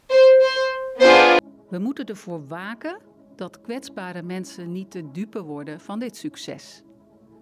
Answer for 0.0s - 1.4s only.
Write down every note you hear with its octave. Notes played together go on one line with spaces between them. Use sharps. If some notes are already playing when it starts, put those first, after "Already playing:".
C5
C5
B3 D4 F4 G#4 C5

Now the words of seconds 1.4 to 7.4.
We moeten ervoor waken dat kwetsbare mensen niet te dupe worden van dit succes.